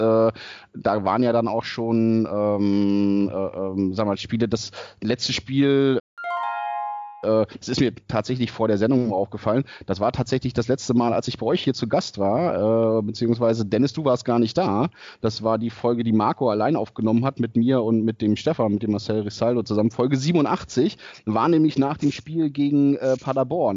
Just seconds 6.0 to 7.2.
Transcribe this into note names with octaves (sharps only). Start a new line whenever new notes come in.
F6
F5
C6
A#5
G#5